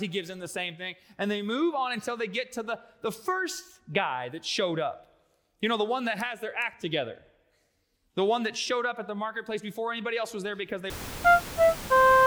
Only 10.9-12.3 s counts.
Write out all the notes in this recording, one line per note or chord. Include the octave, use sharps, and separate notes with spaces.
F5
E5
C5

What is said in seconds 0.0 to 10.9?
He gives him the same thing. And they move on until they get to the, the first guy that showed up. You know, the one that has their act together. The one that showed up at the marketplace before anybody else was there because they